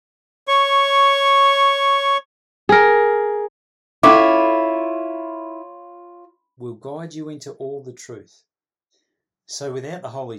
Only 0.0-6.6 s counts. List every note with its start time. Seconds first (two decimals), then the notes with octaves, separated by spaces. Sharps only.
0.48 C#5 C#6
2.69 G#4 A#4
4.03 C#4 E4 F4 A4 C#5 D6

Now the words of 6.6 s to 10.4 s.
will guide you into all the truth. So without the Holy